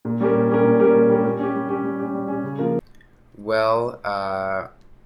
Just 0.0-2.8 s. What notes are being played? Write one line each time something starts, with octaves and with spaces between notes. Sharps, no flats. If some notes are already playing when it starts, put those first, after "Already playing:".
A#2
G3 C#4 G4 A#4
A#2
G3 C#4 G4 A#4
A#2
G3 C#4 G4 A#4
A#2
G3 C#4 G4 A#4
G3
C#4 G4
G3
C#4 G4
G3
C#4 G4
G3
C#4 G4
C#3
F3 A#3 F4 A#4